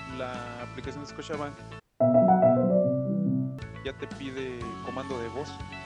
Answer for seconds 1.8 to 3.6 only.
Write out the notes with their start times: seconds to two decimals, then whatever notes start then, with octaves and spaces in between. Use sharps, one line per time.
2.00 B2 E5
2.14 E5
2.22 F#3
2.28 F#5
2.42 B2 E5
2.56 C5
2.63 F#3
2.70 D5
2.84 C3
3.05 E3 G3
3.26 C3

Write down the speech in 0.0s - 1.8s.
la aplicación de Scotiabank